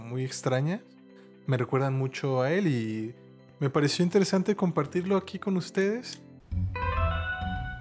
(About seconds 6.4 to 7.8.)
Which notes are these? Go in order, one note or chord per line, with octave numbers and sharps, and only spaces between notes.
F#2
B4
E2 C5
D5
E2 E5
F#5
F#2
B2